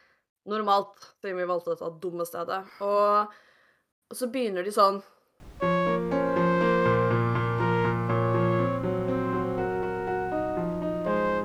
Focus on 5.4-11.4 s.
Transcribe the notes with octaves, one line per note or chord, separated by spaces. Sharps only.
F3 C#5
A#3
C#4 C5
F3
A#3
A#2
A#2
A#2
F3 A#4
A#2
A#2 C#5
F3
C4
F#3
C4 C5
F#3
F#4 A#4
F#4
F#4
D#4
F3
D#4
G#3 C5